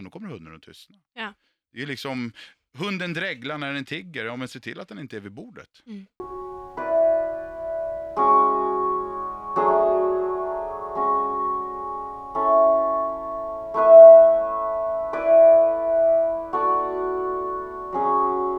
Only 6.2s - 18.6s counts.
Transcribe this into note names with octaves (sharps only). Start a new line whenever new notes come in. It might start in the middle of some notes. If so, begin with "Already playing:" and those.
Already playing: C#4 F#4
E4 B4 D5
G#3 C#4 F#4
F#3 A3 D4 G#4
G#3 C#4 F#4
C#4 E4 A4
A3 E4 B4 E5
E4 B4 D5
B3 F#4 A4 D5
F#3 C#4 G#4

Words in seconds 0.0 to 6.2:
då kommer hunden att tystna. Ja. Det är liksom, hunden dreglar när den tigger, ja men se till att den inte är vid bordet. Mm.